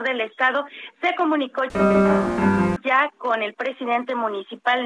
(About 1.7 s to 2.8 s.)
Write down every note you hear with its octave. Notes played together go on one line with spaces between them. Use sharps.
G3 D#5
G3
A#1
A#2
G2
F3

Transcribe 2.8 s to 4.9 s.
ya con el presidente municipal